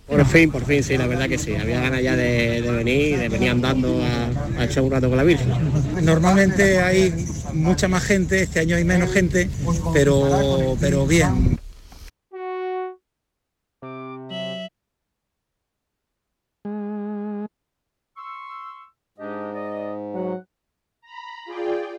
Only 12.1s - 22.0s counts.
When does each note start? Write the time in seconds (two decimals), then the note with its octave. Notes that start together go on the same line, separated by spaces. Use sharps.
12.34 F#4
13.82 C3 D6
14.31 F#3 E5 F#7
16.65 G#3
18.16 C6 C#6 E6
19.18 G#2 D4 G4 D#5
19.54 D5 D#5
20.14 F#3 F#4 F#5
21.01 A#5 B5
21.45 F4 G#4 D5 G5